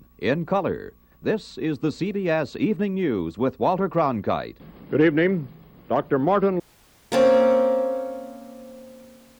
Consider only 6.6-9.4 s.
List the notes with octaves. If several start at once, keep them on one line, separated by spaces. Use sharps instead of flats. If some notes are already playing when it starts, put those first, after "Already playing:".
A#3 C4 C#4